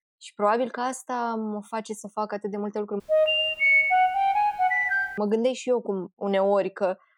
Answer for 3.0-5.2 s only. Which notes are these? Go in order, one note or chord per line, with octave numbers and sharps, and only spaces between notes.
D#5
F7
C#7
F#5
G5
G#5
F#5
B6
G6